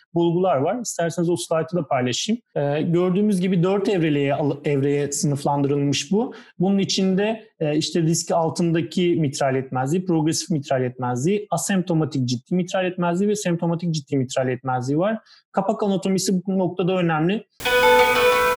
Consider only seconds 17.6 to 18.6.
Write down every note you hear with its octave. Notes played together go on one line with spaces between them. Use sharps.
B3 B4
A4
B3
A3 B4
A3